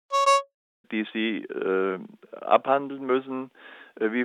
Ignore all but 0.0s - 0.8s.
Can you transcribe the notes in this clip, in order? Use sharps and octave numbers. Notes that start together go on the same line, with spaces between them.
C#5
C#5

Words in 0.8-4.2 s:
die sie äh, abhandeln müssen, wie